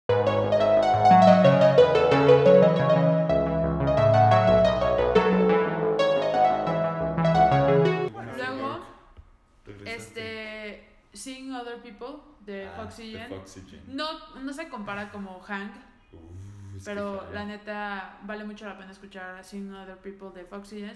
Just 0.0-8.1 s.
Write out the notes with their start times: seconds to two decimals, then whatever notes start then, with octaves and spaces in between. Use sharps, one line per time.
0.09 G#2 B4
0.27 G#1 C#5
0.43 G#1
0.52 D#5
0.60 G#1 E5
0.77 G#1
0.82 F#5
0.94 G#2
1.05 F#5
1.11 F#3
1.22 E5
1.27 F#3 D#5
1.44 C#3 C#5
1.61 C#3 D#5
1.78 E2 B4
1.95 E2 A4
2.11 C#3 A4
2.28 C#3 B4
2.46 F#3 C#5
2.62 E3 D#5
2.76 C#3 C#5
2.89 D#5
2.96 E3
3.13 E3
3.29 C#2 E5
3.46 E3
3.63 C#2
3.80 C#3
3.87 D#5
3.97 A2 E5
4.14 A2 F#5
4.31 F#3 E5
4.47 B1 E5
4.64 B1 D#5
4.81 B1 C#5
4.98 B1 B4
5.15 F#3 A4
5.32 G#1
5.49 E3
5.66 G#1
5.83 G#1
5.99 G#1 C#5
6.16 G#1
6.22 D#5
6.34 G#1 F#5
6.44 E5
6.50 G#1
6.67 E3 E5
6.84 E3
7.00 C#2
7.17 E3
7.25 E5
7.34 C#2 F#5
7.51 C#3 C#5
7.68 E3 G#4
7.85 F#4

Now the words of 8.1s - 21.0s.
Bueno. Luego, este, Seeing Other People de Ah, Foxygen. de Foxygen. No, no se compara como Hank, Uf, pero la neta vale mucho la pena escuchar Seeing Other People de Foxygen